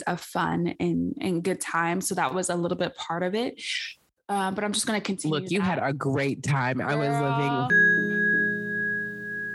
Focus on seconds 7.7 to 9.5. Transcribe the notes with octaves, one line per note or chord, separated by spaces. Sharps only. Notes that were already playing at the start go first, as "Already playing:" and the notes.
Already playing: F3 G#3 G#6
G#3
G#3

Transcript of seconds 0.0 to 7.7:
of fun and, and good time. So that was a little bit part of it. Um, but I'm just going to continue. Look, you had a great time. I was living